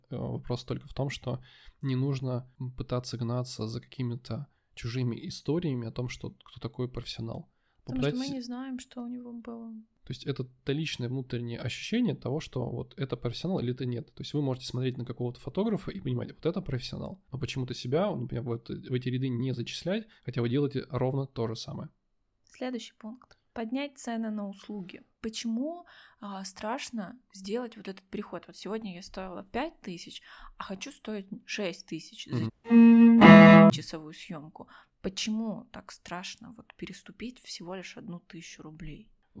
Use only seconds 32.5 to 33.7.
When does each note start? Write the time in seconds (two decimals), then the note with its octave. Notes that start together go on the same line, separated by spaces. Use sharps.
32.67 A#3
33.19 E3 G#3